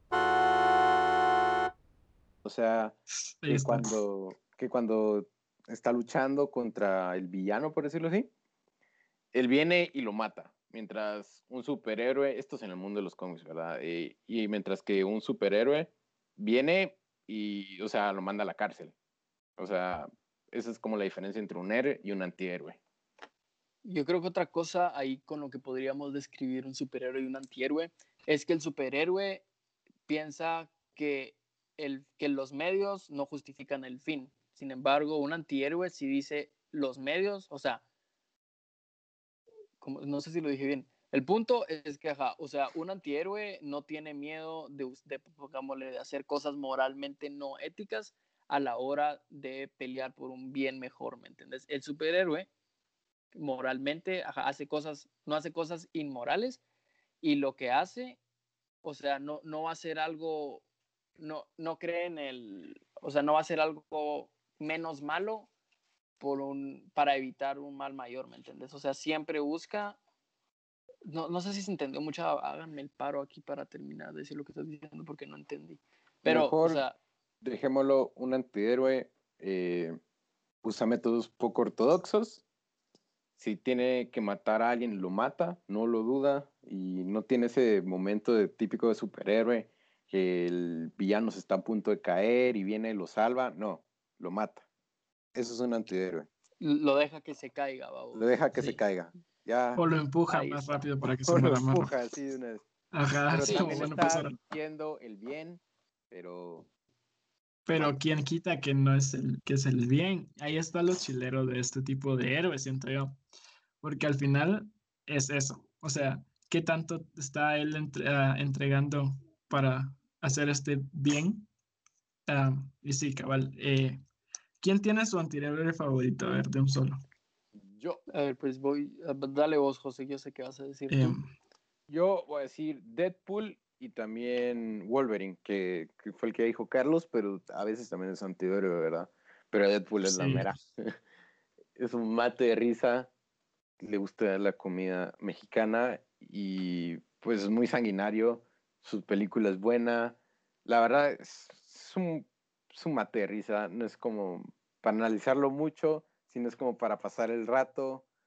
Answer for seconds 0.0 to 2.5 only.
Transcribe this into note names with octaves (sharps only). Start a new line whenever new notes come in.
E2 F4 F#4 A4 F#5 C6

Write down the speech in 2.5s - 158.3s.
O sea, que cuando, que cuando está luchando contra el villano, por decirlo así, él viene y lo mata. Mientras un superhéroe, esto es en el mundo de los cómics, ¿verdad? y mientras que un superhéroe viene y, o sea, lo manda a la cárcel. O sea, esa es como la diferencia entre un héroe y un antihéroe. Yo creo que otra cosa ahí con lo que podríamos describir un superhéroe y un antihéroe es que el superhéroe piensa que, el, que los medios no justifican el fin. Sin embargo, un antihéroe si dice los medios, o sea, como, no sé si lo dije bien. El punto es que, ajá, o sea, un antihéroe no tiene miedo de, de hacer cosas moralmente no éticas, a la hora de pelear por un bien mejor, ¿me entiendes? El superhéroe moralmente hace cosas, no hace cosas inmorales y lo que hace, o sea, no, no va a ser algo, no, no cree en el, o sea, no va a ser algo menos malo por un, para evitar un mal mayor, ¿me entiendes? O sea, siempre busca, no, no sé si se entendió mucho, háganme el paro aquí para terminar de decir lo que estás diciendo porque no entendí. Pero, o sea, dejémoslo, un antihéroe eh, usa métodos poco ortodoxos. Si tiene que matar a alguien, lo mata, no lo duda, y no tiene ese momento de, típico de superhéroe, que el villano se está a punto de caer y viene y lo salva. No, lo mata. Eso es un antihéroe. Lo deja que se caiga, Lo deja que se caiga. Ya. O lo empuja más rápido para que se muera más. Lo empuja así de una vez. Ajá, pero sí, también está haciendo el bien, pero pero quién quita que no es el, que es el bien. Ahí está lo chilero de este tipo de héroes, siento yo. Porque al final es eso. O sea, ¿qué tanto está él ah, entregando para hacer este bien? Ah, y sí, cabal. Eh, ¿Quién tiene su antihéroe favorito? A ver, de un solo. Yo. A ver, pues voy. Dale vos, José, yo sé qué vas a decir. Em, yo voy a decir Deadpool y también Wolverine, que, fue el que dijo Carlos, pero a veces también es antihéroe, ¿verdad? Pero Deadpool es la mera. es un mate de risa, le gusta la comida mexicana y pues es muy sanguinario, su película es buena. La verdad es, un, es un mate de risa, no es como para analizarlo mucho, sino es como para pasar el rato,